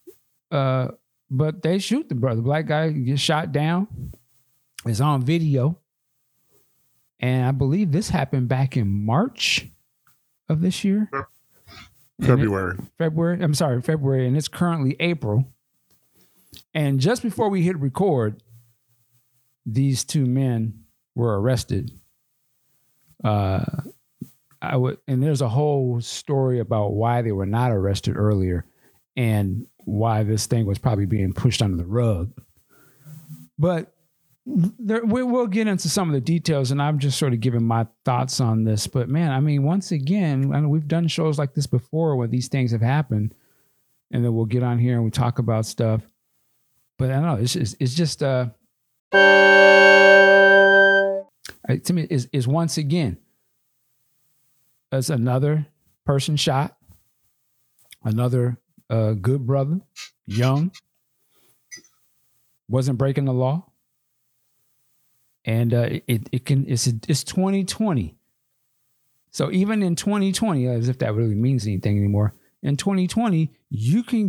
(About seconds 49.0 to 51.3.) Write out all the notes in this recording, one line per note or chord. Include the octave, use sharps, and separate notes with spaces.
G3 D4 C#5 D5 G6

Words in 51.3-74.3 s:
to me, is is once again, it's another person shot, another uh, good brother, young, wasn't breaking the law and uh, it it can it's it's 2020. So even in 2020, as if that really means anything anymore, in 2020 you can